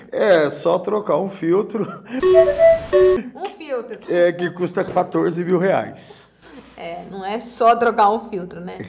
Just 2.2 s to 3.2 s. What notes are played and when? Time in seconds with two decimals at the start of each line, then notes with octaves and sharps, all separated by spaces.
2.23 F#4
2.34 E5
2.46 D5
2.58 E5
2.92 F#4 D5